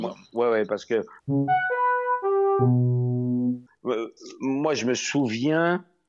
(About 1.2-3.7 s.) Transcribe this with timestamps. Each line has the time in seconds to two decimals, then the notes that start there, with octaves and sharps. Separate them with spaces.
1.27 C#3
1.48 F#5
1.70 B4
2.22 G4
2.59 B2